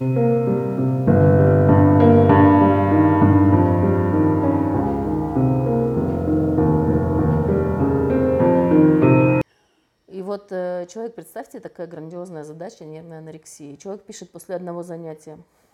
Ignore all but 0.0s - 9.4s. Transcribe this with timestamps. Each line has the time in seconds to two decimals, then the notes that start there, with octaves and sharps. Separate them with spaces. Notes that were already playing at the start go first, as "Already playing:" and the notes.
Already playing: C3
0.16 A#3
0.47 G3
0.78 C3
1.07 G1
1.39 G3
1.69 G2
2.00 A#3
2.29 G2
2.61 G3
2.91 D#3
3.22 G2
3.52 F2
3.83 G3
4.13 D#3
4.43 C#4
4.74 C#2
5.04 D#3
5.35 C3
5.66 A#3
5.96 F1
6.27 D#3
6.58 D#2
6.88 F1
7.18 D#2
7.48 G3
7.79 C#3
8.10 C4
8.40 F2
8.71 D#3
9.02 C3